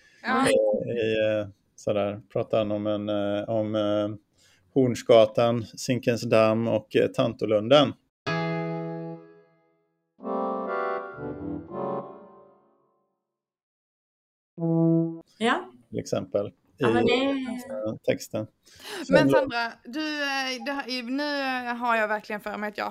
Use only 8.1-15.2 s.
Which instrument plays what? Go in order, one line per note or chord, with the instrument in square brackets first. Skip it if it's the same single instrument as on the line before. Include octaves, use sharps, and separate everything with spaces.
[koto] E3 G#4
[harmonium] G3 A3 A#3 C4
F#4 G4 B4 D5 E5 F5
D#2 B2 D3
E2 G2
C#3 F#3 G3 A3 F4
[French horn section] E3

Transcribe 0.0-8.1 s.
Ja. I, eh, sådär, pratar han om, en, eh, om Hornsgatan, Zinkensdamm och Tantolunden